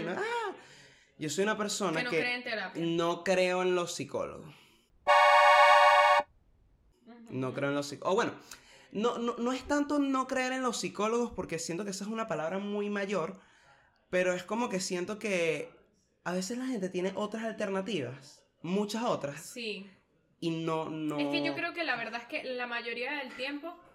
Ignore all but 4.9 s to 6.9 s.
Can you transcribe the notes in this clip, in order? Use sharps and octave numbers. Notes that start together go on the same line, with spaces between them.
D5 F#5 G#5 A#5 C#6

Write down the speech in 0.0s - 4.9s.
no- ¡ah! Yo soy una persona Que no que cree en terapia. no creo en los psicólogos.